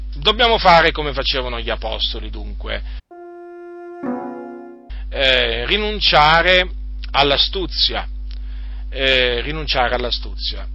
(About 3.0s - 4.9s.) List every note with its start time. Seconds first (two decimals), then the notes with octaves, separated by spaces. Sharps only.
3.11 F4
4.03 B3 C#4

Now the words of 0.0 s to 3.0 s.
Dobbiamo fare come facevano gli apostoli dunque,